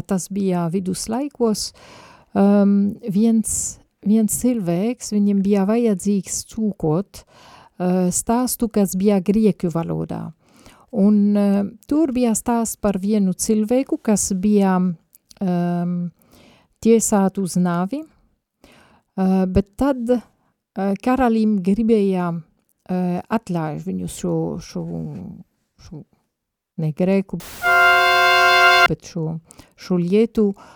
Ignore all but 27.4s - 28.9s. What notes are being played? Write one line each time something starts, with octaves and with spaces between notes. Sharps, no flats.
F#4 C5 F5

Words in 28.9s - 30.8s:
bet šo, šo lietu,